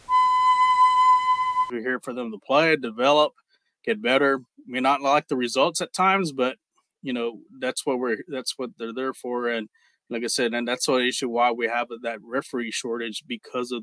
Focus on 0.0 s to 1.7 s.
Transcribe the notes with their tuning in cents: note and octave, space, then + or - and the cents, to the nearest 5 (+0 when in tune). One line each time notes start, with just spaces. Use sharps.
B5 +40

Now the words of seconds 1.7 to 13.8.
We're here for them to play, develop, get better. We not like the results at times, but you know that's what we're that's what they're there for and like I said, and that's the issue why we have that referee shortage because of